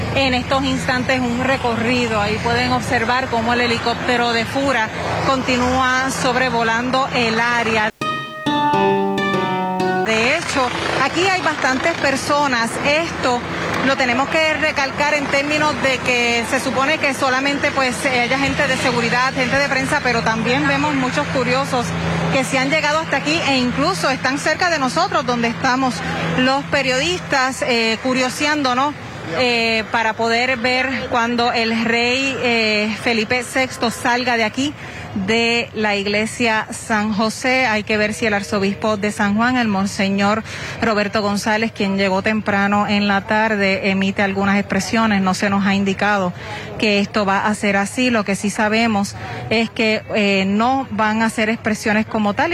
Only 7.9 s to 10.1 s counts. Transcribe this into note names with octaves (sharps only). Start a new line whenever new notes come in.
D#5
D4
G3
D5
F#3
F#4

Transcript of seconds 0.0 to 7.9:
en estos instantes un recorrido. Ahí pueden observar cómo el helicóptero de Fura continúa sobrevolando el área.